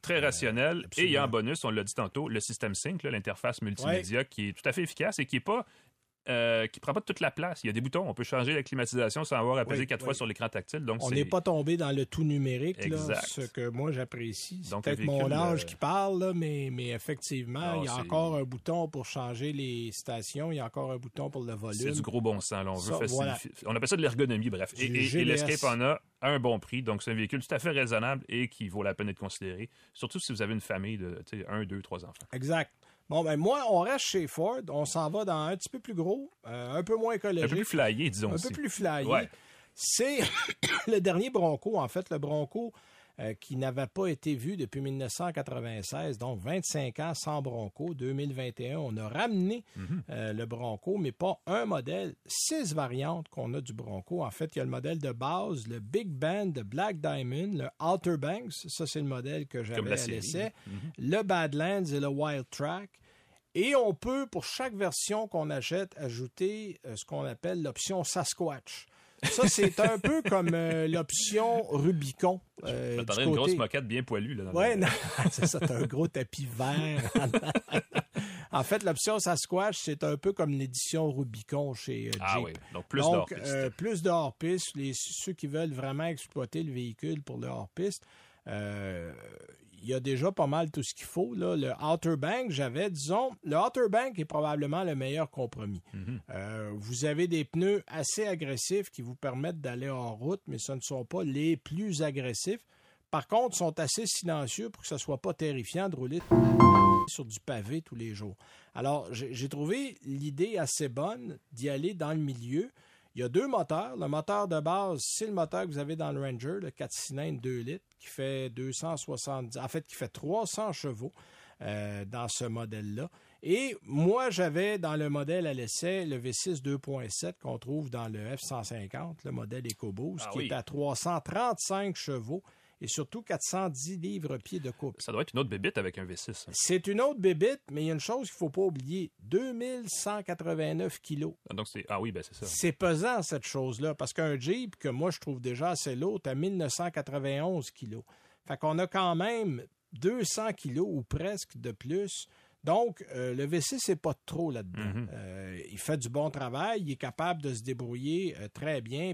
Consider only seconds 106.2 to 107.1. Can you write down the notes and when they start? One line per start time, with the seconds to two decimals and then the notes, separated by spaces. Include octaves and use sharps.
106.31 C2 A#2 F3
106.59 G2 F3 C6
106.75 C6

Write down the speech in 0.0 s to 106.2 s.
Très rationnel. et il y a en bonus, on l'a dit tantôt, le système Sync, l'interface multimédia, qui est tout à fait efficace et qui n'est pas euh, qui prend pas toute la place. Il y a des boutons. On peut changer la climatisation sans avoir à peser quatre fois sur l'écran tactile. Donc on n'est pas tombé dans le tout numérique, là, ce que moi j'apprécie. C'est peut-être mon âge euh, qui parle, là, mais, mais effectivement, il y a encore un bouton pour changer les stations. Il y a encore un bouton pour le volume. C'est du gros bon sens. Là. On veut. On appelle ça de l'ergonomie, bref. Et, et, l'Escape en a un bon prix. Donc, c'est un véhicule tout à fait raisonnable et qui vaut la peine d'être considéré, surtout si vous avez une famille de un, deux, trois enfants. Exact. Bon, ben moi, on reste chez Ford. On s'en va dans un petit peu plus gros, euh, un peu moins écologique. Un peu plus flyé, disons. Un peu plus flyé. C'est le dernier Bronco, en fait, le Bronco euh, qui n'avait pas été vu depuis 1996, donc 25 ans sans Bronco. 2021, on a ramené mhm. euh, le Bronco, mais pas un modèle, six variantes qu'on a du Bronco. En fait, il y a le modèle de base, le Big Band, le Black Diamond, le Outer Banks, ça c'est le modèle que j'avais à l'essai, mhm. le Badlands et le Wild Track. Et on peut, pour chaque version qu'on achète, ajouter euh, ce qu'on appelle l'option Sasquatch. Ça, c'est un peu comme euh, l'option Rubicon. Euh, une grosse moquette bien poilue. Là, ouais, c'est ça, t'as un gros tapis vert. en fait, l'option Sasquatch, c'est un peu comme l'édition Rubicon chez euh, Jeep. Ah oui, donc plus de hors-piste. Euh, plus de hors-piste. Ceux qui veulent vraiment exploiter le véhicule pour le hors-piste, euh, il y a déjà pas mal tout ce qu'il faut. Là. Le Outer Bank, j'avais, disons, le Outer Bank est probablement le meilleur compromis. Mhm. Euh, vous avez des pneus assez agressifs qui vous permettent d'aller en route, mais ce ne sont pas les plus agressifs. Par contre, ils sont assez silencieux pour que ce ne soit pas terrifiant de rouler